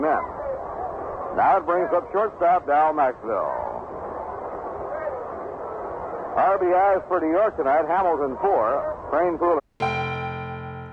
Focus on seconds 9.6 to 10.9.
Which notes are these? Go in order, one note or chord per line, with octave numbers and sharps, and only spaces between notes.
F1 G5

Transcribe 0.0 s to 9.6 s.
men. Now it brings up shortstop Dal Maxvill. RBIs for New York tonight, Hamilton four, Kranepool